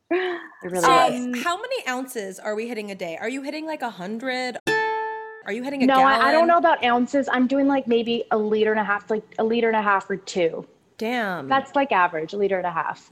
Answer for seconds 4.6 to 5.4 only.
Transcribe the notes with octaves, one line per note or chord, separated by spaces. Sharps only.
A4 G#5 A5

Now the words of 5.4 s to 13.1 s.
Are you hitting a No, gallon? I, I don't know about ounces. I'm doing like maybe a liter and a half, like a liter and a half or two. Damn. That's like average, a liter and a half.